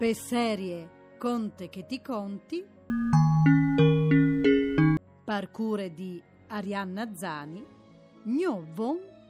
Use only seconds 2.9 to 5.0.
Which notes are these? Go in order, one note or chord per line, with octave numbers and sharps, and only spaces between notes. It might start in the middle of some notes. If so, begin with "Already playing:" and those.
Already playing: A#3
D#3 G#5
C#4
D#3 A#4
C#4
C#4 G#4
D#3 D#4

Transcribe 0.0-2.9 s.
Per serie Conte che ti conti,